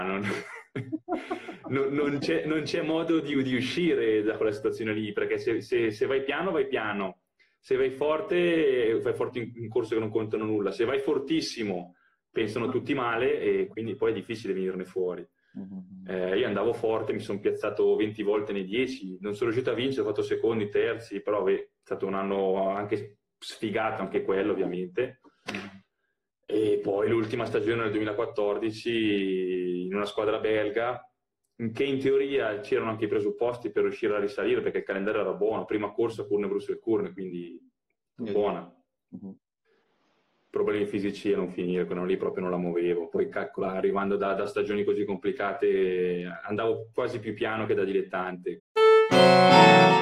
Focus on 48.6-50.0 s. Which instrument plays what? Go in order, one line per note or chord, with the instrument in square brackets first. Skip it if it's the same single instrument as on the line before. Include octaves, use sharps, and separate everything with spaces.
[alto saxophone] A4
[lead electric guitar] C3 [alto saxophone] F#3 [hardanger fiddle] C5
[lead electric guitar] C3 E3 [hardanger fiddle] A#3 A4